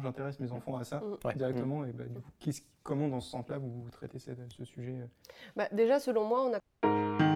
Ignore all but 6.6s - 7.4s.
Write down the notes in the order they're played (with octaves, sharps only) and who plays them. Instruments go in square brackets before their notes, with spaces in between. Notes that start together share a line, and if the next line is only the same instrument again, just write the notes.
[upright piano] G#2 A#4
D#3